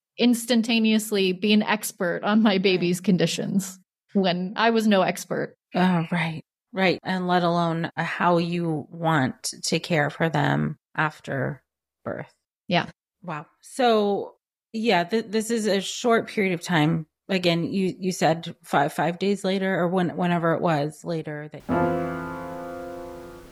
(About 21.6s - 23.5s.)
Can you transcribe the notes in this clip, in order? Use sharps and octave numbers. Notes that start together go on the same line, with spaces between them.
F2 E3 F3